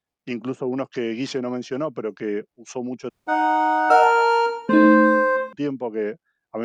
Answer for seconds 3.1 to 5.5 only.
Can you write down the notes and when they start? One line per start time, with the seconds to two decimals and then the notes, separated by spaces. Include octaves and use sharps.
3.28 D#4 F#5
3.90 A#4 D#5 F#5 E6 F6
4.03 A5
4.69 A3 D#4 C5